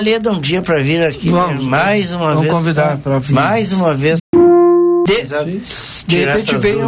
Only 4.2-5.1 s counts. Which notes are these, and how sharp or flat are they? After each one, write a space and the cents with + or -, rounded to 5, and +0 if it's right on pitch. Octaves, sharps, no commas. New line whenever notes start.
F4 -5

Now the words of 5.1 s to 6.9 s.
De- De repente vem dúvidas.